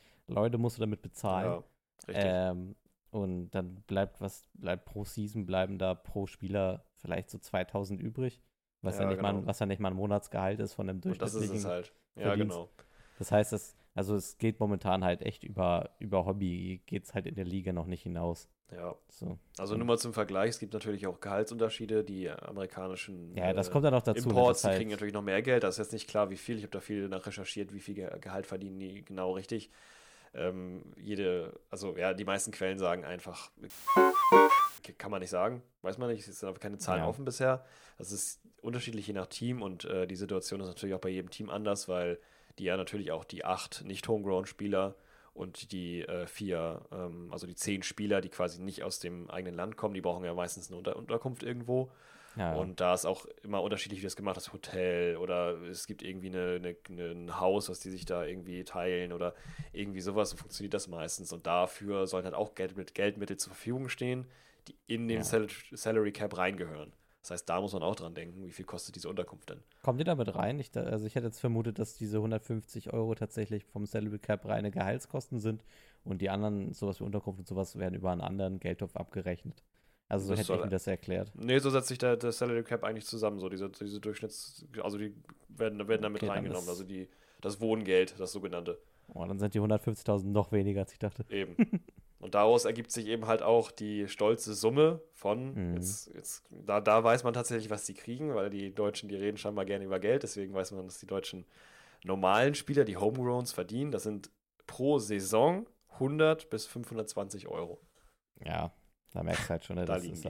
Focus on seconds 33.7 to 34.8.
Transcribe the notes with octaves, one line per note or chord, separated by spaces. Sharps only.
C#6
C#4 F#4 A4 C6
D6
C6
D4 G4 A#4 C#6
C#6
D6